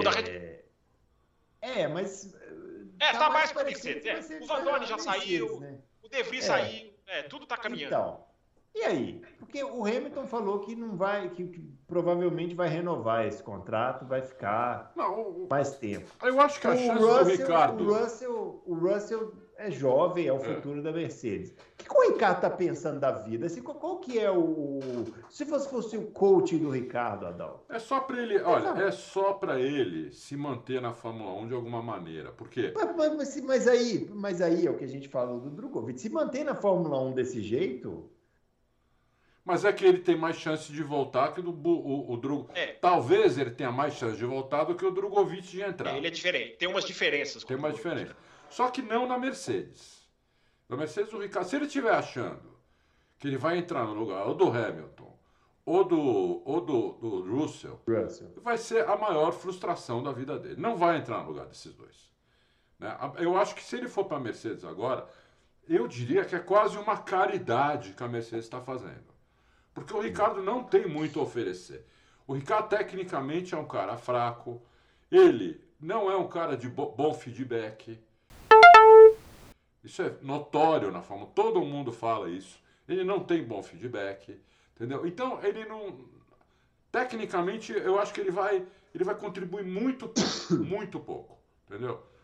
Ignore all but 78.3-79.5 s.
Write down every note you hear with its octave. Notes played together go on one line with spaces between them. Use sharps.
A4
F5
A4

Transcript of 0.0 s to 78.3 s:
Ou da Red É, mas. É, tá, tá mais para Mercedes. É. O Vandone já saiu, né? o De Vries é. saiu, é, tudo está caminhando. Então, e aí? Porque o Hamilton falou que não vai, que, que, provavelmente vai renovar esse contrato, vai ficar não, mais tempo. Eu acho que a o chance Russell, do Ricardo. O Russell, o Russell é jovem, é o é. futuro da Mercedes. O que, o Ricardo está pensando da vida? Assim, qual, qual, que é o. Se fosse, fosse o coaching do Ricardo, Adão? É só para ele. Olha, é só para ele se manter na Fórmula 1 de alguma maneira. Por quê? Mas, mas, mas, aí, mas aí é o que a gente falou do Drogovic. Se manter na Fórmula 1 desse jeito. Mas é que ele tem mais chance de voltar que o, o, o Drogo. É. Talvez ele tenha mais chance de voltar do que o Drogovic de entrar. É, ele é diferente. Tem umas diferenças. Tem uma diferença. Só que não na Mercedes. Na Mercedes, o Ricardo, se ele estiver achando que ele vai entrar no lugar ou do Hamilton ou do, ou do, do Russell, Russell, vai ser a maior frustração da vida dele. Não vai entrar no lugar desses dois. Né? Eu acho que se ele for para a Mercedes agora, eu diria que é quase uma caridade que a Mercedes está fazendo. Porque o Ricardo não tem muito a oferecer. O Ricardo, tecnicamente, é um cara fraco. Ele não é um cara de bom feedback.